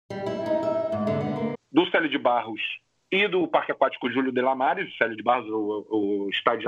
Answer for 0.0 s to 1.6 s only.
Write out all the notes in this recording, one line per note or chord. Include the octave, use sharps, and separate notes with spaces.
G3
E4
D#4
E5
G#2
D3
B3
A#3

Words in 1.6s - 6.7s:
do Célio de Barros e do Parque Aquático Júlio de Lamares, o Célio de Barros, o, o estádio de